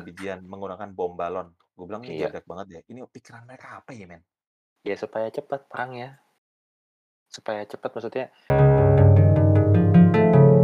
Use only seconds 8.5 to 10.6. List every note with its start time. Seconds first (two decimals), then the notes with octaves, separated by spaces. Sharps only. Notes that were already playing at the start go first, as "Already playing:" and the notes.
Already playing: C#2
8.58 C#3
8.78 G2
8.97 G2
9.16 D#3
9.36 G2
9.55 G#2
9.74 F3
9.94 F3
10.14 A3
10.33 C#3